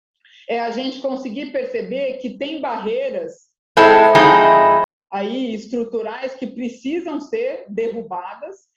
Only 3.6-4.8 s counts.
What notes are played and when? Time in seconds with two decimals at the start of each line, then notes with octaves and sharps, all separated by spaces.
3.77 G#3 C4 E4 A4
4.15 F2 G#3 C4 D#4 E4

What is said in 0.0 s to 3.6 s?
É a gente conseguir perceber que tem barreiras